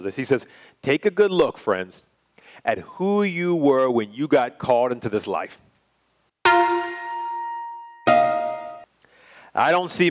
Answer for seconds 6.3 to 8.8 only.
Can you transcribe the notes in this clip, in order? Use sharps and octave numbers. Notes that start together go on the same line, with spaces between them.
F4 A#5
D#5 F5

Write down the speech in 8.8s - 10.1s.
I don't see